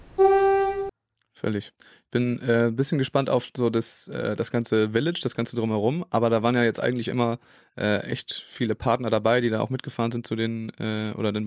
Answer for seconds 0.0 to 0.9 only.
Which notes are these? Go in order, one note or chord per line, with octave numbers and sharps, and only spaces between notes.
G4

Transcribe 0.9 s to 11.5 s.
Völlig. Bin äh, ein bisschen gespannt auf so das, äh, das ganze Village, das ganze drumherum, aber da waren ja jetzt eigentlich immer äh, echt viele Partner dabei, die da auch mitgefahren sind zu den äh, oder dann